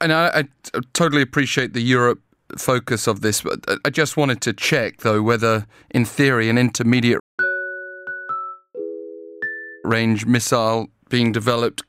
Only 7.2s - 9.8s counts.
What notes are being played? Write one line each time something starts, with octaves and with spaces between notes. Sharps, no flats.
F#4 C#5 F#6
F#6
E6
E4 G#4 B4
A6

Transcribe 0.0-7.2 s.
and I, I totally appreciate the Europe focus of this. But I just wanted to check, though, whether, in theory, an intermediate